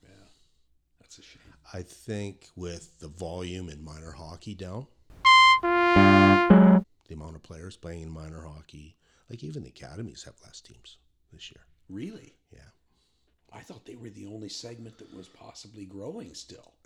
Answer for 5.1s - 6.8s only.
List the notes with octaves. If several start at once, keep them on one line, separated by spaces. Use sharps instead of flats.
C6
F4
G2
F#3 G#3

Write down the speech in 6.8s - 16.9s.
the amount of players playing in minor hockey, like even the academies have less teams this year. Really? Yeah. I thought they were the only segment that was possibly growing still.